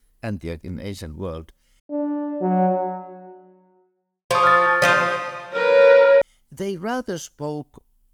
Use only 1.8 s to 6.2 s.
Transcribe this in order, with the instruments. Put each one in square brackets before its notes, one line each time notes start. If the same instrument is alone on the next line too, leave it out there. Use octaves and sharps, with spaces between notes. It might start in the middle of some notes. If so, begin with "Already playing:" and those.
[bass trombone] D4
F#3
[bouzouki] F3 [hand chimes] C6 C#6 D#6
[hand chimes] F6 A6
[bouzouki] F3 F4 C5
[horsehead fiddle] A#4 B4 [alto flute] C#5